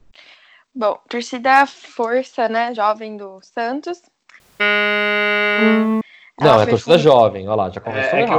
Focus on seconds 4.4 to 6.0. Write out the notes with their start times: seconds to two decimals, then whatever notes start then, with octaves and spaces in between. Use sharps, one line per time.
4.61 G#3
5.58 A3